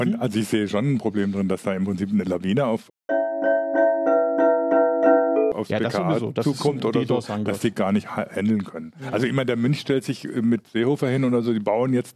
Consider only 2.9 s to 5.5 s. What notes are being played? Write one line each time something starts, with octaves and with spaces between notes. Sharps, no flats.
C#4 E4 C#5 E5
C#4 E4 C#5 E5
C#4 E4 C#5 E5
C#4 E4 B4 E5
C#4 E4 B4 E5
C#4 E4 B4 E5
C#4 E4 B4 E5
A4